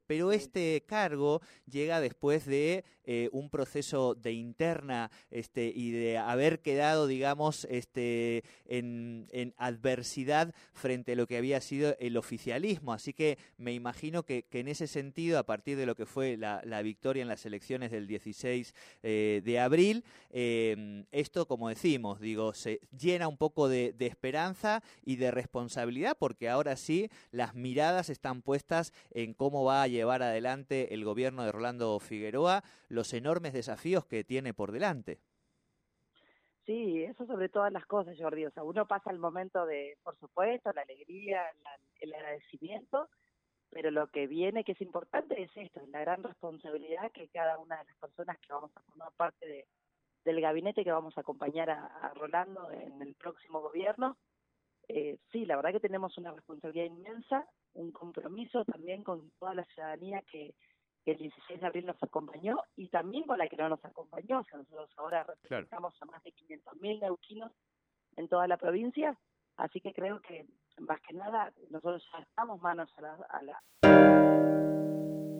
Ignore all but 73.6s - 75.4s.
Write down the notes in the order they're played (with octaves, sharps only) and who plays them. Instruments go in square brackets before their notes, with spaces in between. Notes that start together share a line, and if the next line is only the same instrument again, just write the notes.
[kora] D#3 G3 C#5 F5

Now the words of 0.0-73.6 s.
Pero este cargo llega después de eh, un proceso de interna este, y de haber quedado, digamos, este, en adversidad frente a lo que había sido el oficialismo. Así que me imagino que, en ese sentido, a partir de lo que fue la, victoria en las elecciones del 16 eh, de abril, em, esto, como decimos, digo, se llena un poco de, esperanza y de responsabilidad porque ahora sí las miradas están puestas en cómo va a llevar adelante el gobierno de Rolando Figueroa los enormes desafíos que tiene por delante. Sí, eso sobre todas las cosas, Jordi. O sea, uno pasa el momento de, por supuesto, la alegría, el agradecimiento, pero lo que viene, que es importante, es esto, es la gran responsabilidad que cada una de las personas que vamos a formar parte de, del gabinete que vamos a acompañar a, Rolando en el próximo gobierno. Eh, sí, la verdad que tenemos una responsabilidad inmensa, un compromiso también con toda la ciudadanía que el 16 de abril nos acompañó y también con la que no nos acompañó. O sea, nosotros ahora representamos a más de 500.000 neuquinos en toda la provincia, así que creo que más que nada nosotros ya estamos manos a la, a